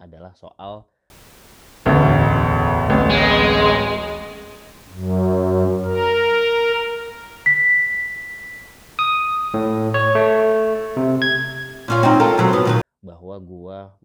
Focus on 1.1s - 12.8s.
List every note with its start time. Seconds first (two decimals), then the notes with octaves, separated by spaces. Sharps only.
1.85 E1 A1 D2
2.88 D1 A1
3.10 G#3
4.89 F#2
5.85 A#4
7.46 B6
8.99 D#6
9.54 A2
9.94 C#5
10.15 A3
10.97 C3
11.22 G#6
11.88 A#2 C#4 F4
12.03 C4 D#4
12.20 F4 A4 A#4
12.38 B2 F#3 C4
12.53 B3
12.65 A#2 D#3 B4